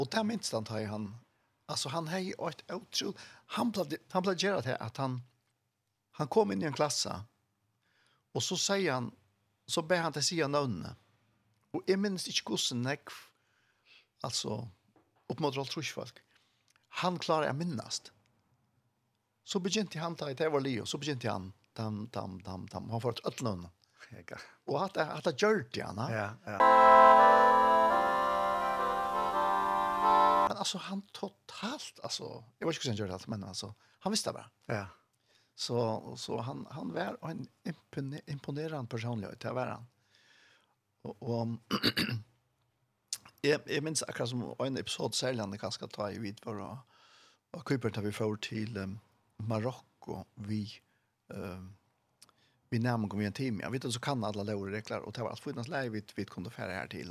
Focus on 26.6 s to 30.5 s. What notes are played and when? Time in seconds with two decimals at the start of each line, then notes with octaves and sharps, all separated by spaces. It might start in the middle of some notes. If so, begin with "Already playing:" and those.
Already playing: A3 C4 E4 C5 E5
27.18 B4 D5
27.89 G3 C4 F4 D5 F5
28.60 E5 G5
28.78 G4 B4
28.96 G4
29.14 A4
29.32 G3 D4 F4 G4
30.03 A4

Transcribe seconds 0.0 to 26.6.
Og ta minst han ta han, altså han hei og et utro, han ble, han ble gjerne til at han, han kom inn i en klasse, og så sier han, så ber han til siden navnene, Og jeg minnes ikke hvordan nekv, altså oppmåter alt trusfolk, han klarer jeg minnast. Så begynte han, da jeg var leo, så begynte han, tam, tam, tam, tam, han får et øtlønne. Og at det gjør det han, ja, ja.